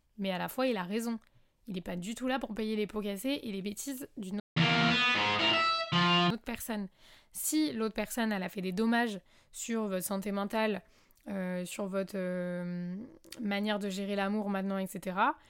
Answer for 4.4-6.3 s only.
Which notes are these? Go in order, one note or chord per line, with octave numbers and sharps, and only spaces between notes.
E2 A#3
B3
G#2 G#3
A2 A#4
E5
F3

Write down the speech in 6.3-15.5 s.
autre personne. Si l'autre personne elle a fait des dommages sur votre santé mentale, sur votre manière de gérer l'amour maintenant, etc.,